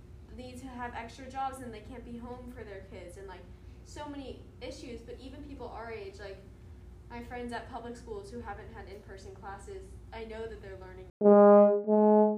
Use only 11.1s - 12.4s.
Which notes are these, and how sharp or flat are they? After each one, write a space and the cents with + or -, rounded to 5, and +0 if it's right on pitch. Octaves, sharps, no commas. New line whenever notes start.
G#3 -25
G#3 +35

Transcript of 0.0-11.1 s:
need to have extra jobs and they can't be home for their kids and like so many issues but even people our age like my friends at public schools who haven't had in-person classes i know that they're learning